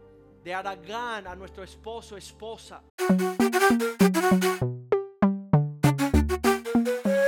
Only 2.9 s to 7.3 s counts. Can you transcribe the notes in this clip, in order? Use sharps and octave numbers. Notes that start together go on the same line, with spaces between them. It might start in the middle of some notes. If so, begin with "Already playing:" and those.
F#4
F#3
F#4
A#3 G4
F#4
G4
A#3
A#4
F#3 G4
E4
F#4
F#3
F#4
B2
G4
G3
D3
C#3 D4
C#4
D2 D4
F#4
A#3 G4
A#4
A#3
B4
G3 C#5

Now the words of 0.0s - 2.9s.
de Aragán a nuestro esposo, esposa,